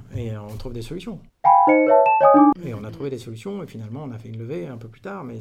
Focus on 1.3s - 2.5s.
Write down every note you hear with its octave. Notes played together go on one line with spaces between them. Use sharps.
F5 G5 G#5 B5
D#4 C5 D#5 C#7
B4 C#5 E5 A5
A5 E7
C#5 D#5 G#5 D#6
D4 D#4 G#5 D6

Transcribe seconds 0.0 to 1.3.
et on trouve des solutions.